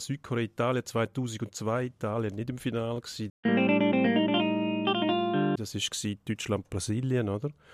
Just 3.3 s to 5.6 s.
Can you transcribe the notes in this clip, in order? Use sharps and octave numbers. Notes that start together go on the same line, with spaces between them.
A2 G3 A#3
C4
D4
D4
C4
A#3
D#4
D4
F4
D#4
G4
F4
D#4
F4
D3 G3